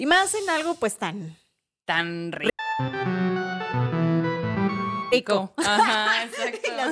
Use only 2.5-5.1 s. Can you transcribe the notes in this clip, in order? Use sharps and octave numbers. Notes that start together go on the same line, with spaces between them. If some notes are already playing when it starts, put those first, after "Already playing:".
A5
C3
G4
F#3
F#5
A4
B2
E3
B4
A2
G3
C#6